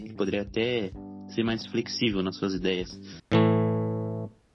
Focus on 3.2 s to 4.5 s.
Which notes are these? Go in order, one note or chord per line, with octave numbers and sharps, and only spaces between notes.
A2 E3 A3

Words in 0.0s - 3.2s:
Ele poderia até ser mais flexível nas suas ideias.